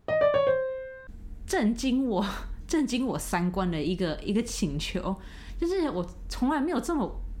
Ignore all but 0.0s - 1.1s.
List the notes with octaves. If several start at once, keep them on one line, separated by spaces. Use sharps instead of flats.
D#5
D5
C#5
C5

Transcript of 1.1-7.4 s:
震惊我、震惊我三观的一个一个请求，就是我从来没有这么